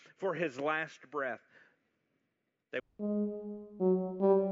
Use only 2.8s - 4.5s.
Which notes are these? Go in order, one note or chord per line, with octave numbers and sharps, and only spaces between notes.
G#3
F#3
G3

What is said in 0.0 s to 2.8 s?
for his last breath. They